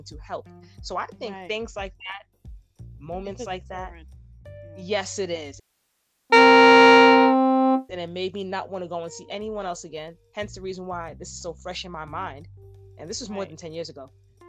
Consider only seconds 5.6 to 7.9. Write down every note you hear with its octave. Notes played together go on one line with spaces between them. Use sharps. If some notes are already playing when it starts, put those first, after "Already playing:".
C4 A#4